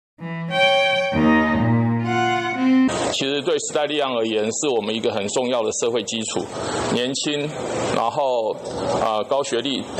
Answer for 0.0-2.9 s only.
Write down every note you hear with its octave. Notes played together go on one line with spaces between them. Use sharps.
E3
C#5 G5
D#2 D#4
A#2
F4 F#5
C4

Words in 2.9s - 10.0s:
其实对时代力量而言，是我们一个很重要的社会基础，年轻，然后啊高学历，